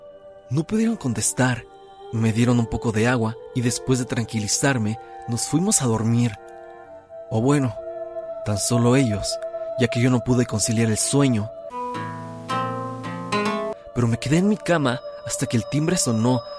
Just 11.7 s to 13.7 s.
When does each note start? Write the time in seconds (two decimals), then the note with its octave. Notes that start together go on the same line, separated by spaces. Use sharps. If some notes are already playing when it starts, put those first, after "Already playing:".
Already playing: B3
11.94 A2 E3
12.49 A#2 F3 C4
13.04 A#2 F3
13.32 G#3
13.45 A3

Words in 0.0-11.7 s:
No pudieron contestar. Me dieron un poco de agua y después de tranquilizarme, nos fuimos a dormir. O bueno, tan solo ellos, ya que yo no pude conciliar el sueño,